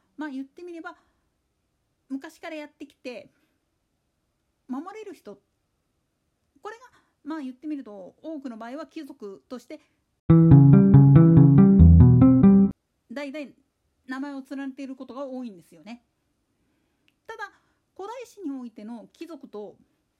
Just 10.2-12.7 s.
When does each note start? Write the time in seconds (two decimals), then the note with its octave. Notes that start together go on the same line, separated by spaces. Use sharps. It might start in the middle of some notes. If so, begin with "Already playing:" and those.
10.30 E3
10.51 C#3
10.73 G3
10.94 C#3
11.16 E3
11.37 C#3
11.58 G3
11.79 E2
12.00 B2
12.22 C4
12.43 G3